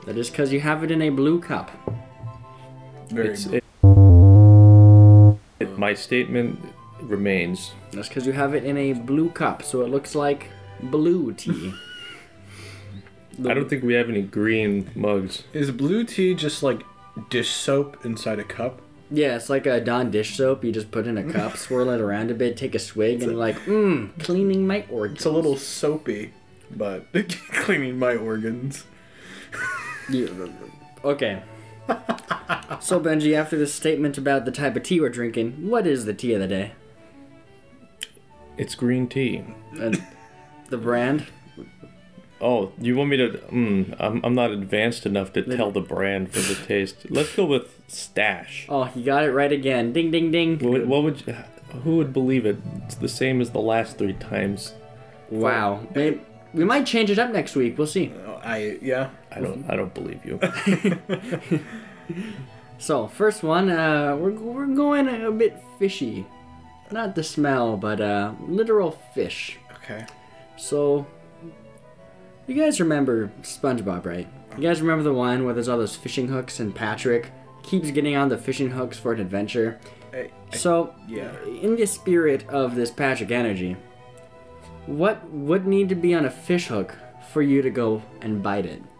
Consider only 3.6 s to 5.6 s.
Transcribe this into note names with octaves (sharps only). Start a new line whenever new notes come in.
G2
G2
F2
G2
G#2